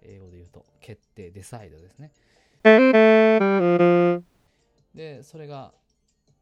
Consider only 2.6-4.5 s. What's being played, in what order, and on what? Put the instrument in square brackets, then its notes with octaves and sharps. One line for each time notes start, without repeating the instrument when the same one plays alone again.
[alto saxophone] A3
C4
A3
G3
F3
F3